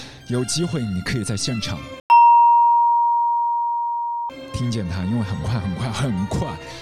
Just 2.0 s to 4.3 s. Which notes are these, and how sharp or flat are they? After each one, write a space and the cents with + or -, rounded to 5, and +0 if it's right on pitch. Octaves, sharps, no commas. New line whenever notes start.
A#5 +20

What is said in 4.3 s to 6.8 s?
听见他，因为很快很快很快，